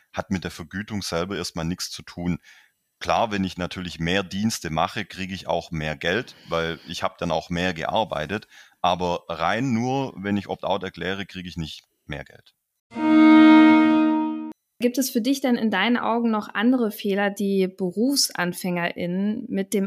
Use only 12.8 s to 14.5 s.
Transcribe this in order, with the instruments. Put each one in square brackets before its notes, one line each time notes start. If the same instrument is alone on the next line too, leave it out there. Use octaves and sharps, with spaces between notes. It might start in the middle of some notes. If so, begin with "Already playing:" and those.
[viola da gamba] A#3 D#4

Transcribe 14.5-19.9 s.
Gibt es für dich denn in deinen Augen noch andere Fehler, die BerufsanfängerInnen mit dem